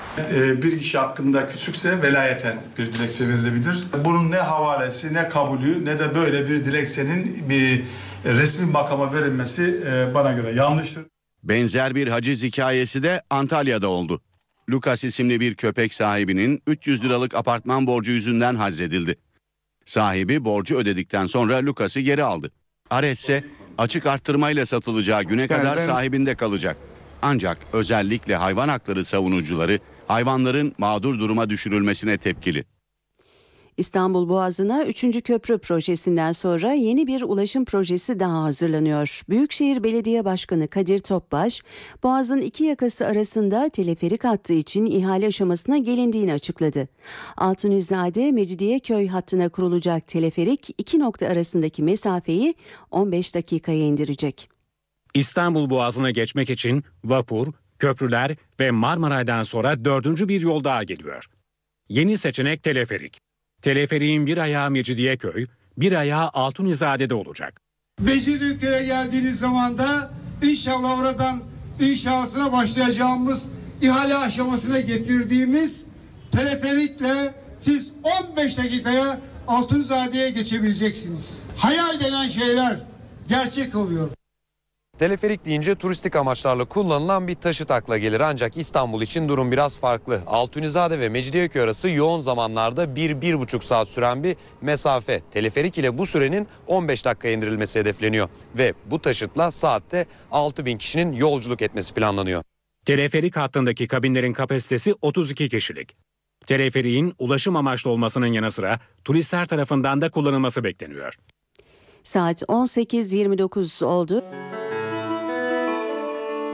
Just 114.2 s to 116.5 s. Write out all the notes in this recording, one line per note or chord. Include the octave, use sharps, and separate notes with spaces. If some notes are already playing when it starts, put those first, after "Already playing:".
Already playing: F#3
C#3
A3
A2
E4
E4
B3
E4
A3
D4
A3
D4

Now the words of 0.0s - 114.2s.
Ee, bir kişi hakkında küçükse velayeten bir dilekçe verilebilir. Bunun ne havalesi ne kabulü ne de böyle bir dilekçenin bir resmi makama verilmesi e, bana göre yanlıştır. Benzer bir haciz hikayesi de Antalya'da oldu. Lucas isimli bir köpek sahibinin 300 liralık apartman borcu yüzünden haczedildi. Sahibi borcu ödedikten sonra Lucas'ı geri aldı. Ares ise açık arttırmayla satılacağı güne kadar sahibinde kalacak. Ancak özellikle hayvan hakları savunucuları hayvanların mağdur duruma düşürülmesine tepkili. İstanbul Boğazı'na 3. köprü projesinden sonra yeni bir ulaşım projesi daha hazırlanıyor. Büyükşehir Belediye Başkanı Kadir Topbaş, Boğaz'ın iki yakası arasında teleferik hattı için ihale aşamasına gelindiğini açıkladı. Altunizade Mecidiyeköy hattına kurulacak teleferik iki nokta arasındaki mesafeyi 15 dakikaya indirecek. İstanbul Boğazı'na geçmek için vapur, köprüler ve Marmaray'dan sonra dördüncü bir yol daha geliyor. Yeni seçenek teleferik. Teleferiğin bir ayağı Mecidiyeköy, bir ayağı Altunizade'de olacak. Mecidiyeköy'e geldiğiniz zaman da inşallah oradan inşasına başlayacağımız ihale aşamasına getirdiğimiz teleferikle siz 15 dakikaya Altunizade'ye geçebileceksiniz. Hayal denen şeyler gerçek oluyor. Teleferik deyince turistik amaçlarla kullanılan bir taşıt akla gelir ancak İstanbul için durum biraz farklı. Altunizade ve Mecidiyeköy arası yoğun zamanlarda 1-1,5 saat süren bir mesafe. Teleferik ile bu sürenin 15 dakikaya indirilmesi hedefleniyor ve bu taşıtla saatte 6 bin kişinin yolculuk etmesi planlanıyor. Teleferik hattındaki kabinlerin kapasitesi 32 kişilik. Teleferiğin ulaşım amaçlı olmasının yanı sıra turistler tarafından da kullanılması bekleniyor. Saat 18.29 oldu.